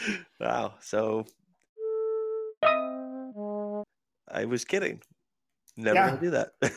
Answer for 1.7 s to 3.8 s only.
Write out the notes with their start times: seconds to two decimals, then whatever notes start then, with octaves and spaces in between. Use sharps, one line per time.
1.78 A4
2.63 C4 D#5 E5 D#6
3.34 G#3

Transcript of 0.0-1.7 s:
wow. So